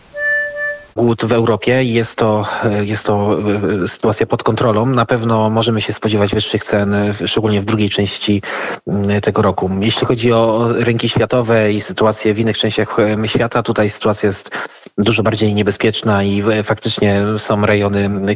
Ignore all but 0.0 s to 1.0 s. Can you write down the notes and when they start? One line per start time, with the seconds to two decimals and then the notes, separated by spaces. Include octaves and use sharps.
0.14 D5
0.52 D5